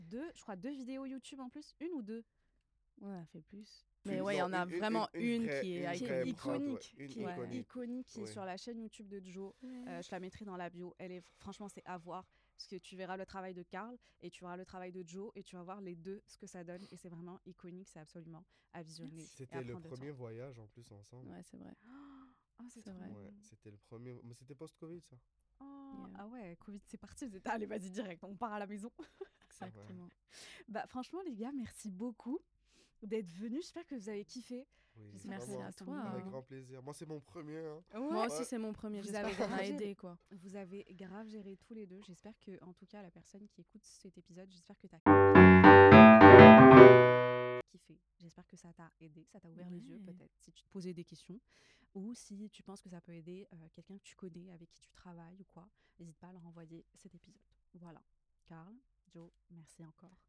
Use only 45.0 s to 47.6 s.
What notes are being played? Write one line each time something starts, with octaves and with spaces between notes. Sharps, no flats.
G2
F#2
G2
A2
G2
B2
A2
C3
C3
B2